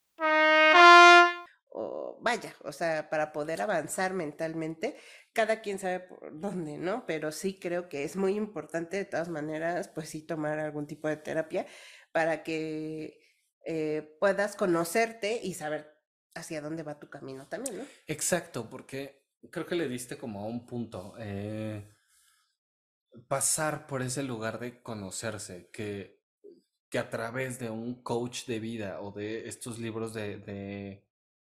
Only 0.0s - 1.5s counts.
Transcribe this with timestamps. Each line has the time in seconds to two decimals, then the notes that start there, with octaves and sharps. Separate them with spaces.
0.21 D#4
0.74 F4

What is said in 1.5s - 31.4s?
o vaya, o sea, para poder avanzar mentalmente, cada quien sabe por dónde, ¿no? Pero sí creo que es muy importante de todas maneras, pues sí tomar algún tipo de terapia para que eh, puedas conocerte y saber hacia dónde va tu camino también, ¿no? Exacto, porque creo que le diste como a un punto. eh, pasar por ese lugar de conocerse, que que a través de un coach de vida o de estos libros de, de,